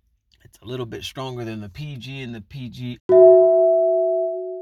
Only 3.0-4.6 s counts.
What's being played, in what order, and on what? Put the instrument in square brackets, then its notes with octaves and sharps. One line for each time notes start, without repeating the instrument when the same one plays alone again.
[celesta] F#4 E5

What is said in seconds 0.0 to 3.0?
It's a little bit stronger than the PG and the PG.